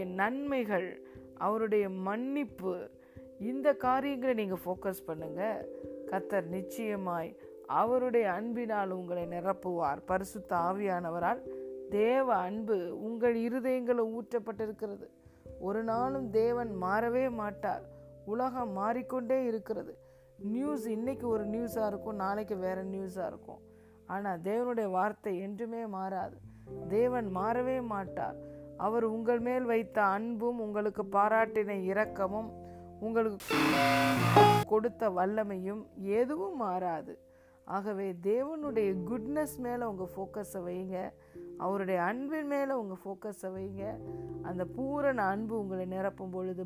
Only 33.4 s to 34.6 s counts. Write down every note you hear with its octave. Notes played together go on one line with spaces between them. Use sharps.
C#4 D#4 A4
C4 C#5 F5
A#2 F3
G#4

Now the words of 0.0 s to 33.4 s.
நன்மைகள் அவருடைய மன்னிப்பு. இந்த காரியங்களை நீங்கள் ஃபோக்கஸ் பண்ணுங்கள் கத்தர் நிச்சயமாய் அவருடைய அன்பினால் உங்களை நிரப்புவார். பரிசுத்த ஆவியானவரால் தேவ அன்பு உங்கள் இருதயங்களை ஊற்றப்பட்டிருக்கிறது. ஒரு நாளும் தேவன் மாறவே மாட்டார். உலகம் மாறிக்கொண்டே இருக்கிறது. நியூஸ் இன்னைக்கு ஒரு நியூஸாக இருக்கும் நாளைக்கு வேறு நியூஸாக இருக்கும். ஆனால் தேவனுடைய வார்த்தை என்றுமே மாறாது. தேவன் மாறவே மாட்டார். அவர் உங்கள் மேல் வைத்த அன்பும் உங்களுக்கு பாராட்டின இரக்கமும் உங்களுக்கு